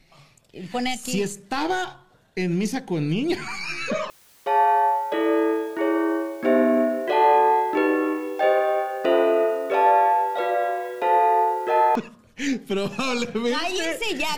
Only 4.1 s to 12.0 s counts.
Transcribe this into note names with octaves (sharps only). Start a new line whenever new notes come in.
G#4 C#5 F5 A5
E4 A4 D5
E4 G#4 C#5
B3 D#4 G4 C5 E5
F#4 A4 D5 F#5 A5
D#4 G4 B4
G4 C5 D#5 G5
C#4 F4 A4 C5 E5
G4 B4 D5 F5 A5
F#4 B4 D5 F5
F#4 A4 C5 F5 A5
F#4 A#4 D#5 F#5 A5